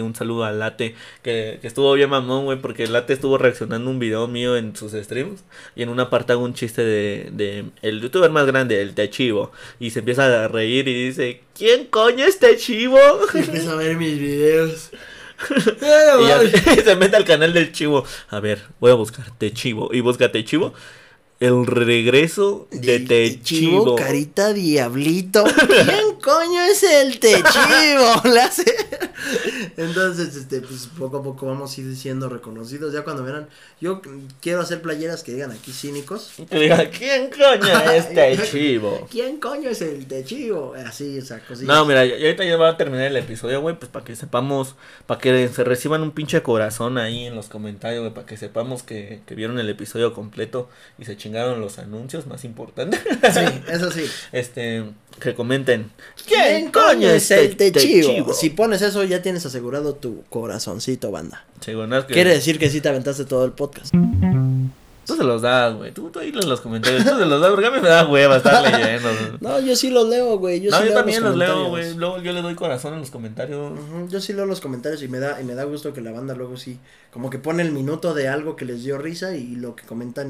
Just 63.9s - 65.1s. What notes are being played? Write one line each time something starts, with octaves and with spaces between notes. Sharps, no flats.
F3
A#3
F#2
F#3
C3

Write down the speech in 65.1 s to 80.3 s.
Tú se los das, güey, tú, tú ahí en los comentarios, tú se los das, porque a mí me da hueva estar leyendo. No, yo sí los leo, güey. Yo, no, sí yo leo también los leo, comentarios. güey, luego yo le doy corazón en los comentarios. Ujú, Yo sí leo los comentarios y me da y me da gusto que la banda luego sí como que pone el minuto de algo que les dio risa y lo que comentan